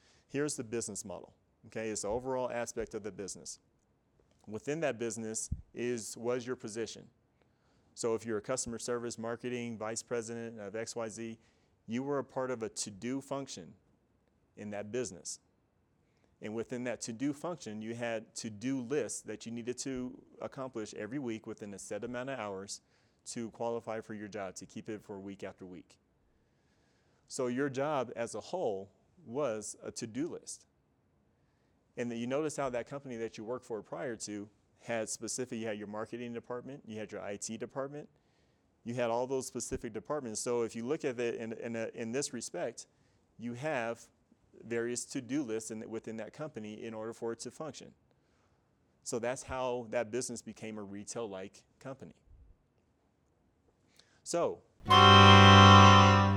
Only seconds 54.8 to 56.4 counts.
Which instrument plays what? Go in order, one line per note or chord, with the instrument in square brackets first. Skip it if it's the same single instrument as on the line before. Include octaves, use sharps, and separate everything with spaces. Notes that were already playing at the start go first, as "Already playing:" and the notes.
[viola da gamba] G2 [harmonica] G3 C4 F#4 [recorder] C6